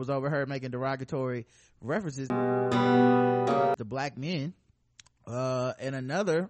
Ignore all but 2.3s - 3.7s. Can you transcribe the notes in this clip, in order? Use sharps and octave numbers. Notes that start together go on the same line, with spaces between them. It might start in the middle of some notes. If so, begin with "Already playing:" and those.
Already playing: B2 G3 G#3
B2 G3 B3
C#3 G3 A#3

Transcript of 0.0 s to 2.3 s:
was overheard making derogatory references